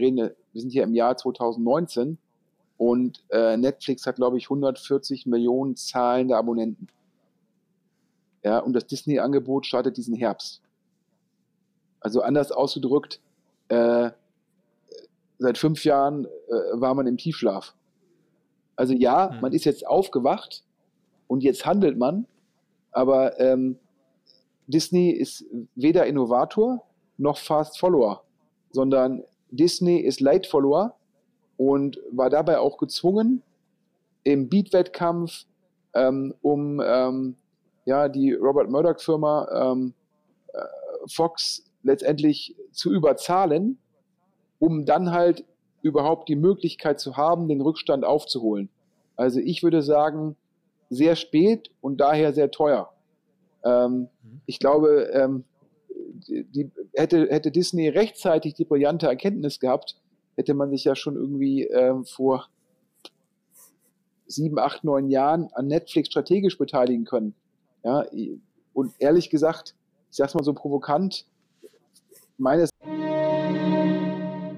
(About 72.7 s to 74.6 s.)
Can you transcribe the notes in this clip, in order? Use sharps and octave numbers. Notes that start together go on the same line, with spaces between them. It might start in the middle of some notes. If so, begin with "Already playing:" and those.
D3 F#3 D#4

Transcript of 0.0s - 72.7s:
reden, wir sind hier im Jahr 2019 und äh, Netflix hat, glaube ich, 140 Millionen zahlende Abonnenten. Ja, und das Disney-Angebot startet diesen Herbst. Also anders ausgedrückt, äh, seit fünf Jahren äh, war man im Tiefschlaf. Also ja, mhm. man ist jetzt aufgewacht und jetzt handelt man, aber ähm, Disney ist weder Innovator noch Fast Follower, sondern Disney ist Light Follower und war dabei auch gezwungen, im Beat-Wettkampf ähm, um ähm, ja, die Robert Murdoch-Firma ähm, äh, Fox letztendlich zu überzahlen, um dann halt überhaupt die Möglichkeit zu haben, den Rückstand aufzuholen. Also ich würde sagen, sehr spät und daher sehr teuer. Ähm, mhm. Ich glaube, ähm, die, hätte, hätte Disney rechtzeitig die brillante Erkenntnis gehabt, hätte man sich ja schon irgendwie ähm, vor sieben, acht, neun Jahren an Netflix strategisch beteiligen können. Ja, und ehrlich gesagt, ich sag's mal so provokant, meines